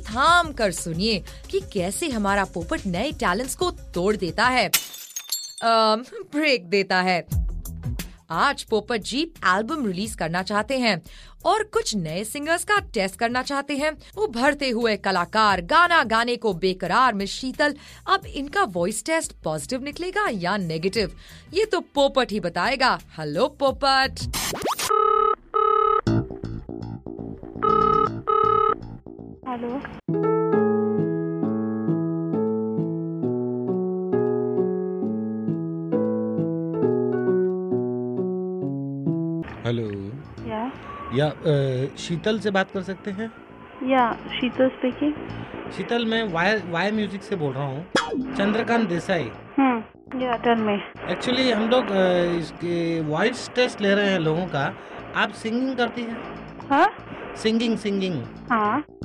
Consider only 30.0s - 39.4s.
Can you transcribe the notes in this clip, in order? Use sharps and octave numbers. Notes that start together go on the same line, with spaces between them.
E3
G#4
A4
A2 G#4
E3
A2
E3
A2 A4
E3
B2
F#3
B2 G#4
F#3
A2
E3
A2 B4
E3
A4
B2 G#4
F#4
F#3
B2
F#3
C#3
E3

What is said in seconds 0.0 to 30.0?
थाम कर सुनिए कि कैसे हमारा पोपट नए टैलेंट्स को तोड़ देता है। ब्रेक देता है। आज पोपट जी एल्बम रिलीज़ करना चाहते हैं और कुछ नए सिंगर्स का टेस्ट करना चाहते हैं। उभरते हुए कलाकार गाना गाने को बेकरार में शीतल अब इनका वॉइस टेस्ट पॉजिटिव निकलेगा या नेगेटिव ये तो पोपट ही बताएगा। हेलो पोपट। हेलो